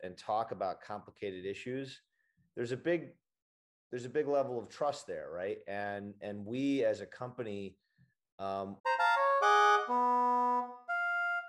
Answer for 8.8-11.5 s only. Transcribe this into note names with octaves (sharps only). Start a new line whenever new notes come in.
C5 A#5
F5 A5 A#5
C#5
G#4 D#5 F#5 D6
B3
F5